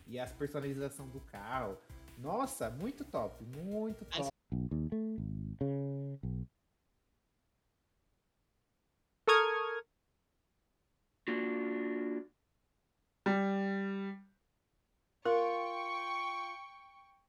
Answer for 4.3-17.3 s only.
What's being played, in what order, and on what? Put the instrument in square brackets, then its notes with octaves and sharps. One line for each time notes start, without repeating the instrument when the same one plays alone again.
[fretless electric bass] B1
D#2
A3
G#1
C#3
B1
[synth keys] A4 A#4 C#6 D#6 F6 G#6
[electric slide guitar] A#3 D4 F4 F#4
[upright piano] G3
[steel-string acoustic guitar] F4 [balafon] A#4 [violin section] G5 C#6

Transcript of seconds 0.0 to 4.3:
E as personalização do carro. Nossa, muito top, muito As top.